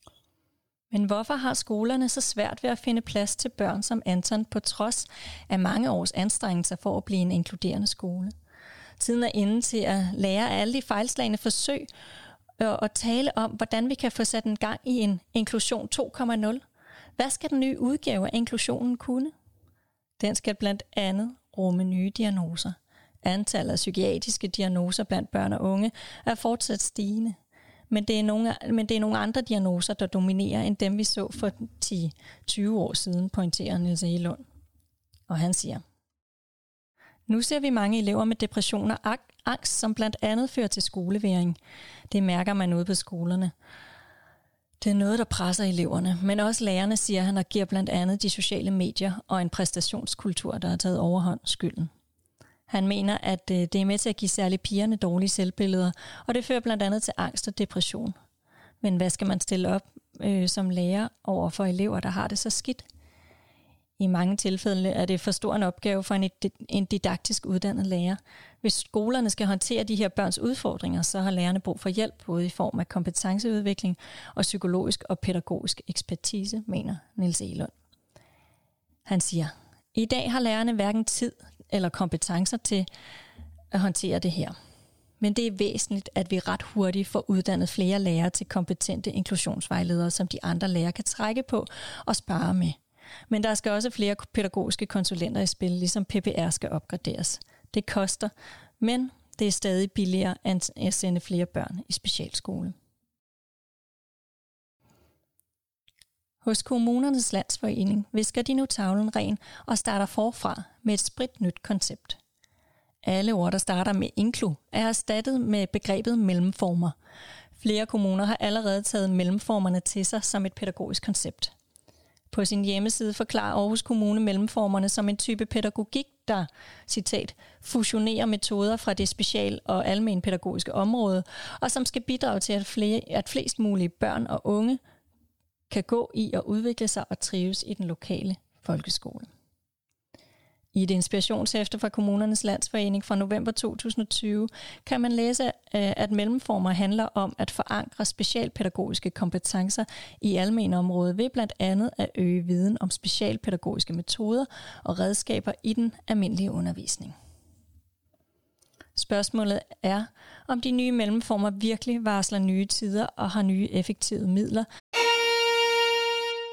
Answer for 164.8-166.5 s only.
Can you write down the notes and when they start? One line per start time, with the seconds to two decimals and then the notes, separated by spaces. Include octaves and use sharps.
164.93 A#4 F6